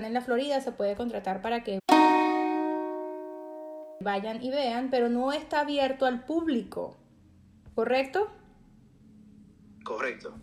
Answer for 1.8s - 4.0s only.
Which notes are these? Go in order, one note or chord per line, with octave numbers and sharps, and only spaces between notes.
D#4 F#4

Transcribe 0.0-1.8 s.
en la Florida, se puede contratar para que